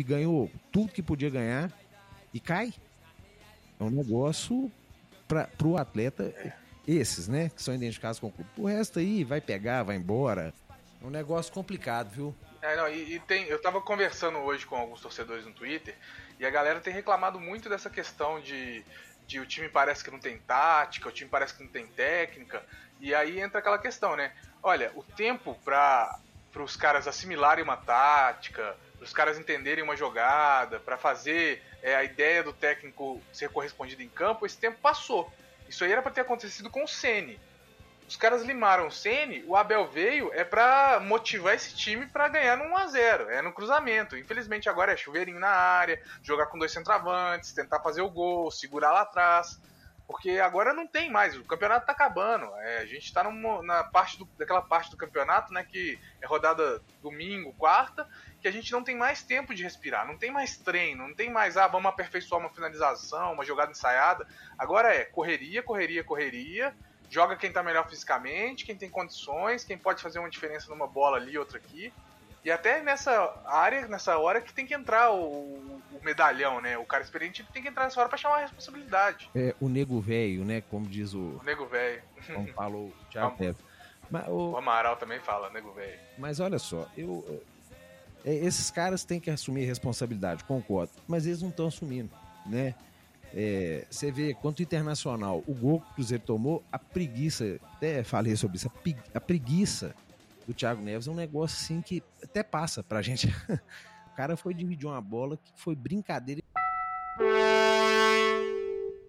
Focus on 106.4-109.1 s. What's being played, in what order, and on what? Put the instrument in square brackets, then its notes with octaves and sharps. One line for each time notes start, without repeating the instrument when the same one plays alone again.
[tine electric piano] F#5 E6 B6
[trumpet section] A3 [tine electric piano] G4 A4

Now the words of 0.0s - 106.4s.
ganhou tudo que podia ganhar e cai. É um negócio para o atleta. É esses, né? Que são identificados com o clube. O resto aí vai pegar, vai embora. É um negócio complicado, viu? É, não, e, e, tem, eu tava conversando hoje com alguns torcedores no Twitter e a galera tem reclamado muito dessa questão de, de o time parece que não tem tática, o time parece que não tem técnica. E aí entra aquela questão, né? Olha, o tempo para os caras assimilarem uma tática, os caras entenderem uma jogada, para fazer é, a ideia do técnico ser correspondida em campo, esse tempo passou. Isso aí era para ter acontecido com o Ceni. Os caras limaram o Ceni, o Abel veio é para motivar esse time para ganhar no 1 a 0, é no cruzamento. Infelizmente agora é chuveirinho na área, jogar com dois centroavantes, tentar fazer o gol, segurar lá atrás. Porque agora não tem mais, o campeonato tá acabando. É, a gente tá numa, na parte do, daquela parte do campeonato, né, que é rodada domingo, quarta, que a gente não tem mais tempo de respirar, não tem mais treino, não tem mais, ah, vamos aperfeiçoar uma finalização, uma jogada ensaiada. Agora é correria, correria, correria. Joga quem tá melhor fisicamente, quem tem condições, quem pode fazer uma diferença numa bola ali, outra aqui. E até nessa área, nessa hora que tem que entrar o, o medalhão, né? O cara experiente tem que entrar nessa hora pra chamar a responsabilidade. É, o nego velho, né? Como diz o. O nego velho. Como falou o Thiago Mas, o... o Amaral também fala, nego velho. Mas olha só, eu. É, esses caras têm que assumir responsabilidade, concordo. Mas eles não estão assumindo, né? É, você vê quanto internacional o gol que o Cruzeiro tomou, a preguiça, até falei sobre isso, a preguiça do Thiago Neves é um negócio assim que até passa pra gente. o cara foi dividir uma bola que foi brincadeira